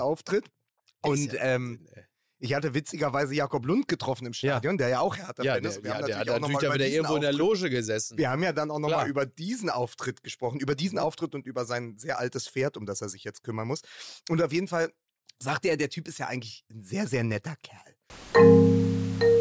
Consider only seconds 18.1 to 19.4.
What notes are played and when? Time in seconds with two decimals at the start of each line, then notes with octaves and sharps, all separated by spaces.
18.35 G#2 F3 G#3 C4 A#4
19.21 A#4